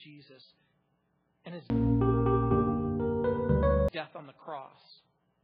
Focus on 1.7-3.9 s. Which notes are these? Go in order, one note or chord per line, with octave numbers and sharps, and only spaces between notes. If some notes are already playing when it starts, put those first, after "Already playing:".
Already playing: A#1 A#2 A#3 C#4 A#4
G4
A#4
G4
F#2 D3 A#3 D4 G4
A#4
B4
D2 D3 G3 B4
C#5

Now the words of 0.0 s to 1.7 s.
Jesus and his